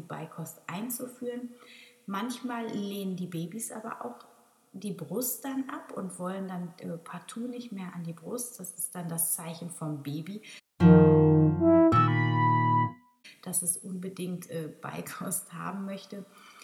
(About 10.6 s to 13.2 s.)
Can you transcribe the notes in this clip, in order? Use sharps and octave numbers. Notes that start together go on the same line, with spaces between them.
F#2 D#3 F3
E4
A#2 D#3 E6
B5